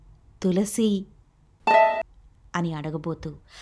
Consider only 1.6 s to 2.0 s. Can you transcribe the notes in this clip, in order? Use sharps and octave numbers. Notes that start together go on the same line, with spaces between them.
D#5 E5 A5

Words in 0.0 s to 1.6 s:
తులసి